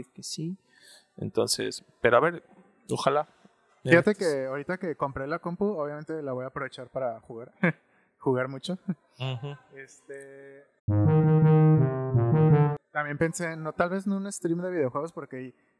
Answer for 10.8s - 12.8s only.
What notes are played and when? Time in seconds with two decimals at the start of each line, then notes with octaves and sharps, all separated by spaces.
10.88 G#2
11.05 D#3
11.24 D#3
11.42 D#3
11.77 C3
12.14 A#2
12.32 D#3
12.50 D3